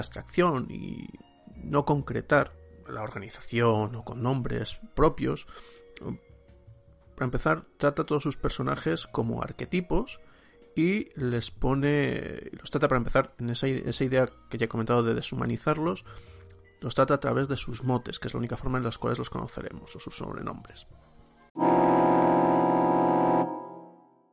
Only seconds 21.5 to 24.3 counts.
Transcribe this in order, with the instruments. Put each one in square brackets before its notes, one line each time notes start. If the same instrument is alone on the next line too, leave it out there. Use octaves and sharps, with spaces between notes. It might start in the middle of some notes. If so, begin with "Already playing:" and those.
[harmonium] C3 F3 B3 C#4 D#4 E4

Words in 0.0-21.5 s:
abstracción y no concretar la organización o con nombres propios, para empezar, trata a todos sus personajes como arquetipos y les pone, los trata para empezar en esa, idea que ya he comentado de deshumanizarlos, los trata a través de sus motes, que es la única forma en la cuales los conoceremos, o sus sobrenombres.